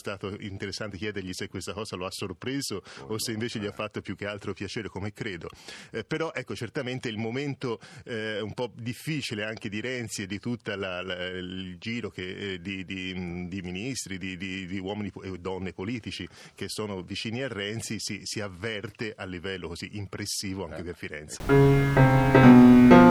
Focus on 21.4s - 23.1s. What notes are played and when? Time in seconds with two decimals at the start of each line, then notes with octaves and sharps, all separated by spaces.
21.49 C#3
21.96 C3
22.35 C3
22.43 B2
22.91 F3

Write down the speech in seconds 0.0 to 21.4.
stato interessante chiedergli se questa cosa lo ha sorpreso o se invece gli ha fatto più che altro piacere, come credo. Eh, però ecco, certamente il momento eh, un po' difficile anche di Renzi e di tutto il giro che, eh, di, di, di, ministri, di, di, uomini e donne politici che sono vicini a Renzi si, si avverte a livello così impressivo anche eh, per Firenze.